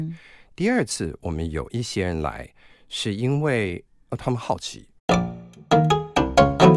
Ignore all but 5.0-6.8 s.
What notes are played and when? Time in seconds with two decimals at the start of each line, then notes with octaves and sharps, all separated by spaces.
5.09 A#1 D5 D6
5.72 D#3 A#3
5.90 G#4
6.16 C2 D4 G5
6.38 C#2 C#5 F5 C6
6.60 D#3 F3 F#3 A3 B3 E4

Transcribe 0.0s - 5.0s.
嗯第二次我们有一些人来，是因为、呃、他们好奇。